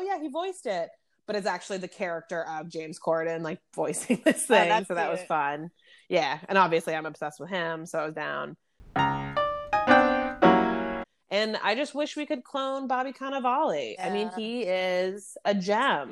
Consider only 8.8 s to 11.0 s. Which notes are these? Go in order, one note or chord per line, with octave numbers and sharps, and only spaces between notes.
C#2 A#5
D5
D#5 G#5
B3 C4 D4 D5 G5
F#3 G3 A#3 C#4 E4 F#4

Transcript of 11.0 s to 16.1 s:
and I just wish we could clone Bobby Cannavale. I mean, he is a gem.